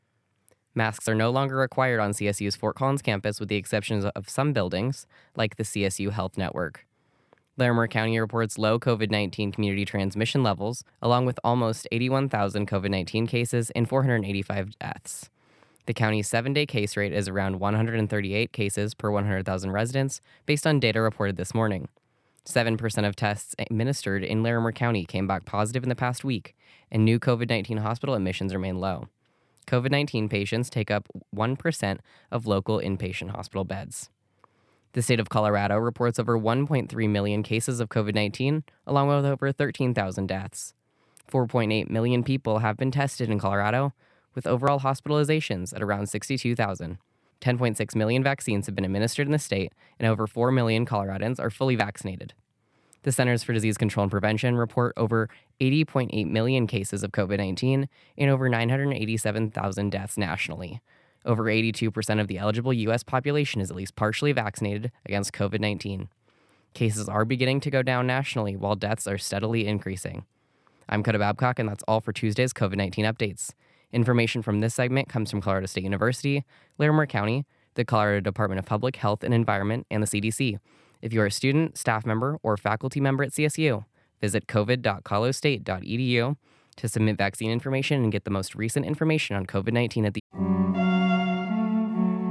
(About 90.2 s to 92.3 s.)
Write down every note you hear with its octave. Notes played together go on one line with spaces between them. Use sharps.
F#2 G3
F#3 F5
A3
F#3 A3